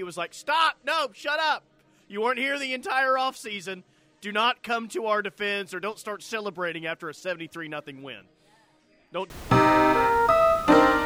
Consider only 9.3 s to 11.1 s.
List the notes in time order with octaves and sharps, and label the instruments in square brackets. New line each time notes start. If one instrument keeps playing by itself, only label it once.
[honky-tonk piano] C3 [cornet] D#4
[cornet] A#4
[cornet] E5 [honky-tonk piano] D#6
[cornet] C4 [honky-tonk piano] D4 D#4 A#4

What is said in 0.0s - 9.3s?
it was like stop, no, shut up. You weren't here the entire offseason. Do not come to our defense or don't start celebrating after a seventy three nothing win. Don't